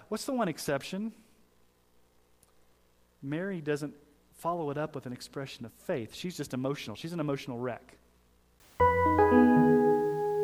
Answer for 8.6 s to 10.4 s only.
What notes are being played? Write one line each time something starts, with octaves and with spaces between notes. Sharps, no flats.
F2 B4 B5
D#4
G#4 G#5
B3
D#3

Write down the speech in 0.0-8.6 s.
What's the one exception? Mary doesn't follow it up with an expression of faith. She's just emotional. She's an emotional wreck.